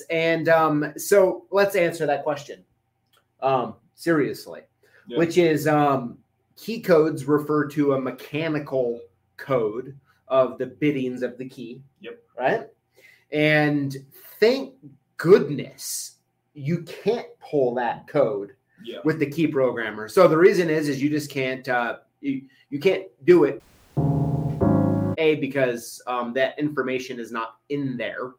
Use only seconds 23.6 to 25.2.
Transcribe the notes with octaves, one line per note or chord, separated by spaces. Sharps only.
F1 D#2 C#3
G#1 G#2 F#3 C#4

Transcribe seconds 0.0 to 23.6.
And um, so let's answer that question um, seriously, Yeah. which is um, key codes refer to a mechanical code of the biddings of the key. Yep. Right. And thank goodness you can't pull that code Yeah, with the key programmer. So the reason is, is you just can't, uh, you, you can't do it.